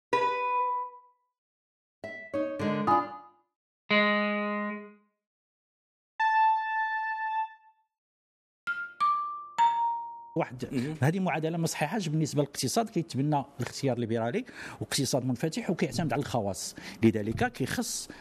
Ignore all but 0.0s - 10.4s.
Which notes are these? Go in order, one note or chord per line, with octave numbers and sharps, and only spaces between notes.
B4
E5
D#4 C#5
D3 G#3 A#4
D4 F4 G#5 B5 D#6
G#3
A5
F6
D6
A#5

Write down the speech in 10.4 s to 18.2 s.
واحد. هذه معادلة ما صحيحاش بالنسبة للاقتصاد كيتبنى الاختيار الليبرالي واقتصاد منفتح وكيعتمد على الخواص. لذلك كيخص